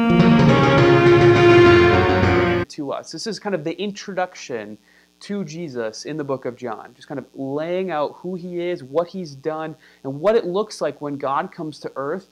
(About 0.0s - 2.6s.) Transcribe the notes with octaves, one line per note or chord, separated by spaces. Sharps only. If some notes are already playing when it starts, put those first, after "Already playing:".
Already playing: A#3
F3
D#3 F#3
C#3 F3
C3 D#3 C#4
C3 D#3
A#2 C#3 F4
A#2 C#3
A#2 C#3
A#2 C#3 F4
A2 C3
F2 A2
F#2 F#3
F#2
F#2 A#2 F3